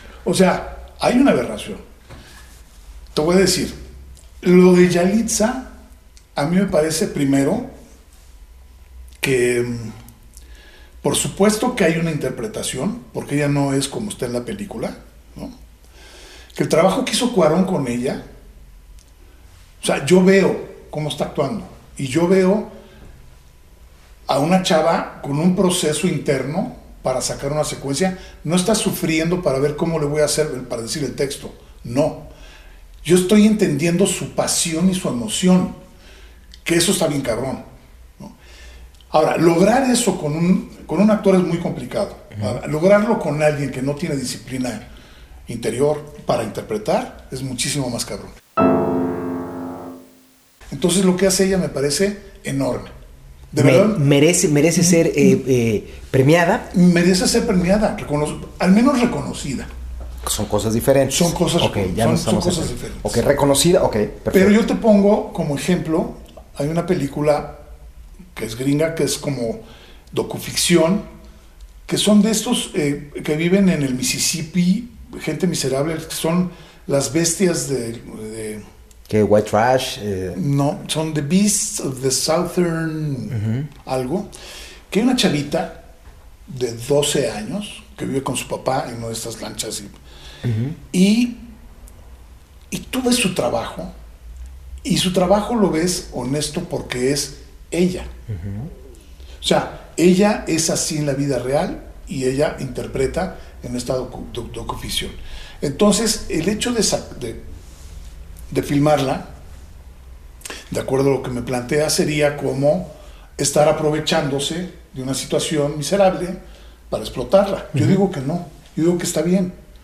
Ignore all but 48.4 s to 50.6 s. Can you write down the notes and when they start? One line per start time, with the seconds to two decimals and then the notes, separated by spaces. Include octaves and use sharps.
48.57 G#1 F2 G#2 E5 E6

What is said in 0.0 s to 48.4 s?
O sea, hay una aberración. Te voy a decir, lo de Yalitza, a mí me parece primero que, mm, por supuesto que hay una interpretación, porque ella no es como está en la película. Que el trabajo que hizo Cuarón con ella, o sea, yo veo cómo está actuando y yo veo a una chava con un proceso interno para sacar una secuencia, no está sufriendo para ver cómo le voy a hacer para decir el texto, no. Yo estoy entendiendo su pasión y su emoción, que eso está bien cabrón. ¿no? Ahora, lograr eso con un, con un actor es muy complicado. Ahora, lograrlo con alguien que no tiene disciplina interior para interpretar es muchísimo más cabrón.